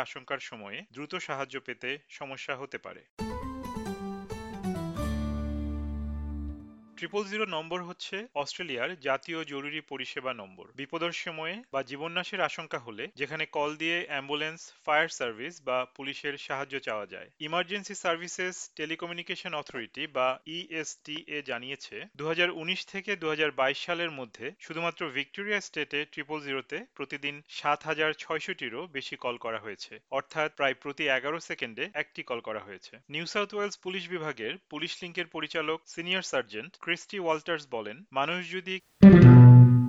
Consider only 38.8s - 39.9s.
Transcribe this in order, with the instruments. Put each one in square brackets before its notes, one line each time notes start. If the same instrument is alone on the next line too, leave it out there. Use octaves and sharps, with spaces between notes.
[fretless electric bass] G3
F3
B2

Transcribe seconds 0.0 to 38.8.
আশঙ্কার সময়ে দ্রুত সাহায্য পেতে সমস্যা হতে পারে। ট্রিপল জিরো নম্বর হচ্ছে অস্ট্রেলিয়ার জাতীয় জরুরি পরিষেবা নম্বর বিপদের সময়ে বা জীবননাশের আশঙ্কা হলে যেখানে কল দিয়ে অ্যাম্বুলেন্স ফায়ার সার্ভিস বা পুলিশের সাহায্য চাওয়া যায়। ইমার্জেন্সি সার্ভিসেস টেলিকমিউনিকেশন অথরিটি বা ইএসটি এ জানিয়েছে দু হাজার উনিশ থেকে দু হাজার বাইশ সালের মধ্যে শুধুমাত্র ভিক্টোরিয়া স্টেটে ট্রিপল জিরোতে প্রতিদিন সাত হাজার ছয়শটিরও বেশি কল করা হয়েছে। অর্থাৎ প্রায় প্রতি এগারো সেকেন্ডে একটি কল করা হয়েছে। নিউ সাউথ ওয়েলস পুলিশ বিভাগের পুলিশ লিঙ্কের পরিচালক সিনিয়র সার্জেন্ট ক্রিস্টি ওয়াল্টার্স বলেন মানুষ যদি